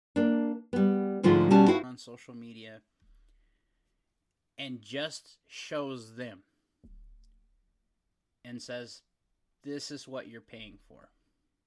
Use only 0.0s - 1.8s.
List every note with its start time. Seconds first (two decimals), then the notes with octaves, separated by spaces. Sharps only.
0.16 A#3 D4
0.73 G3 B3
1.23 G#2 D3 F3 G#3 A3 F4
1.50 B2 G3 C#4 F#4 A5
1.68 E4 F#4 C5 F5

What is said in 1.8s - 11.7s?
on social media and just shows them and says, This is what you're paying for.